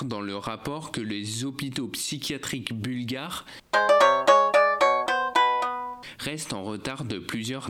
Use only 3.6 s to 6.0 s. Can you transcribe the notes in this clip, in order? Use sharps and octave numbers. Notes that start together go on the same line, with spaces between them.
G#3 C5
D5
C3 C#5
G#3 C#5
G#3 D5
B2 C#5
B3 C5
B2 B4
B3